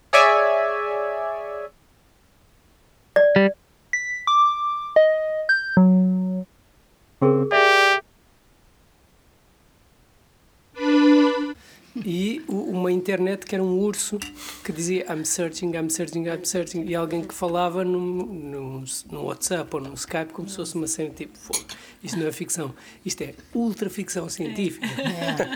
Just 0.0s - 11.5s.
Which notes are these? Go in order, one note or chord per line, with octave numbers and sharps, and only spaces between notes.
G#4 C#5 D5 E5 G#5
D5
G3
B6
D6
D#5
G6
F#3
C#3 C4 G4 G#4 A#4
G4 G#4 D5 E5
D4 B4 B5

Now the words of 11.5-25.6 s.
e uma internet que era um urso que dizia I'm searching, I'm searching, I'm searching e alguém que falava num, num, num WhatsApp ou num Skype como se fosse uma cena tipo fogo. Isto não é ficção, isto é ultra ficção científica.